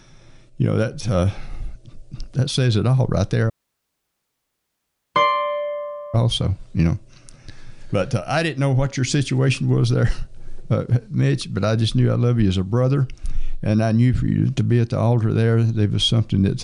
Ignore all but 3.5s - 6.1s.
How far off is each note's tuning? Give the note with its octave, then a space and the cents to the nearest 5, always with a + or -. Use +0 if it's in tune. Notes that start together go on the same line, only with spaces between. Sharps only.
D5 +0 C6 +0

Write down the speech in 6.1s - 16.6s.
Also, you know. But uh, I didn't know what your situation was there, uh, Mitch. But I just knew I love you as a brother, and I knew for you to be at the altar there, there was something that